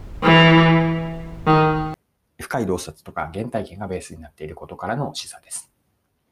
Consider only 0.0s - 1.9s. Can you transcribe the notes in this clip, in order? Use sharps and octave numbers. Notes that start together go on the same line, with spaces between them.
E3
D#3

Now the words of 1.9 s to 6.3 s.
深い洞察とか原体験がベースになっていることからの示唆です。